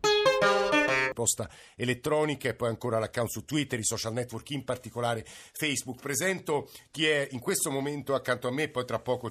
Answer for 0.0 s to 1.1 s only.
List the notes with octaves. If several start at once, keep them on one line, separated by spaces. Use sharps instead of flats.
G#4
C5
G3
D4
C3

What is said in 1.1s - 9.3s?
posta elettronica e poi ancora l'account su Twitter, i social network, in particolare Facebook. Presento chi è in questo momento accanto a me, poi tra poco